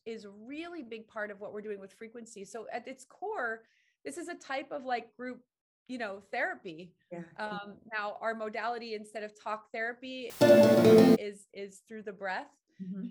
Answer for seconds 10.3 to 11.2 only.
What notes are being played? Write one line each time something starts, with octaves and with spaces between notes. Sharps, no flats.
D4 F4
A2
A3
F3
A3
C4